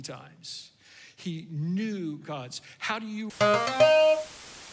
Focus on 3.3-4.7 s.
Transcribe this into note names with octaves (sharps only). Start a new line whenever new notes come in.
G#3
A#3
C4
D#4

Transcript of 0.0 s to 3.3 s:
times. He knew God's. How do you